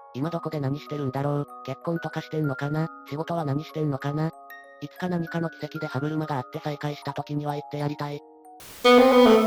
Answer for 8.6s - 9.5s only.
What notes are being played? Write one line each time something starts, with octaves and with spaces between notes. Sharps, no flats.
B3
C4
B3
A3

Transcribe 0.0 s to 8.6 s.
今どこで何してるんだろう。結婚とかしてんのかな仕事は何してんのかないつか何かの奇跡で歯車があって再会した時には言ってやりたい。